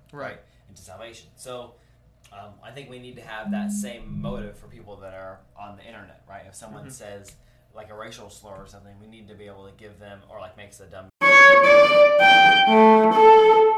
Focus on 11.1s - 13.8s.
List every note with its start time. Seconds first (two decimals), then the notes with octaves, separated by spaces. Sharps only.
11.23 C#5
11.65 D5
12.20 G5
12.68 A3
13.13 A4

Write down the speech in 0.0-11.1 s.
Right. into salvation. So. Um, I think we need to have that same motive for people that are on the internet, right? If someone mm-hmm. says like a racial slur or something, we need to be able to give them, or like makes a dumb